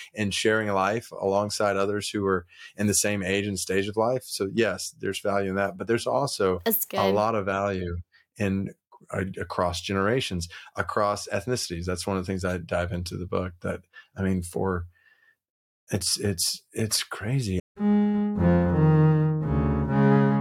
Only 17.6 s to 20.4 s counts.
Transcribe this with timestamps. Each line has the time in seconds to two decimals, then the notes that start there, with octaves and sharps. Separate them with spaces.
17.79 G#3
18.37 F2 F3
18.73 D#3
19.42 D2 C#3
19.88 C#3 G#3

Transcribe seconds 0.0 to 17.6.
in sharing life alongside others who are in the same age and stage of life. So yes, there's value in that, but there's also a lot of value in across generations, across ethnicities. That's one of the things I dive into the book. That I mean, for it's it's it's crazy.